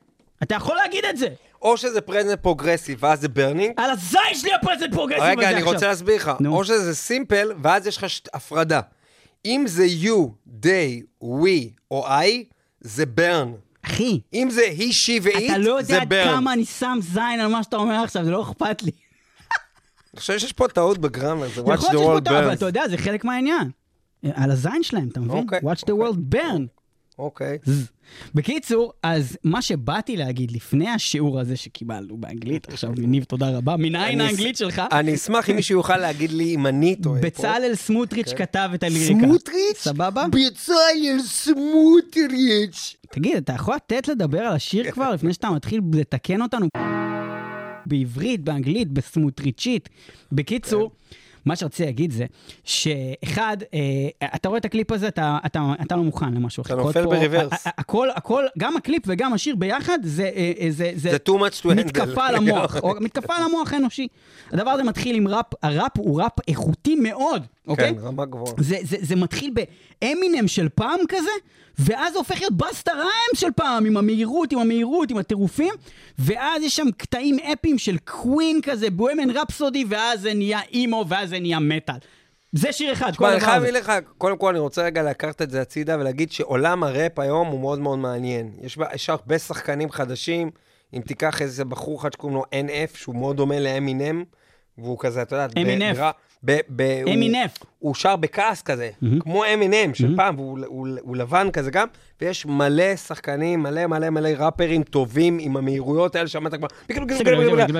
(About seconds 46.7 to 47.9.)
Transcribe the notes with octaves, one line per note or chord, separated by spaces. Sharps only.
B2 E3 G#3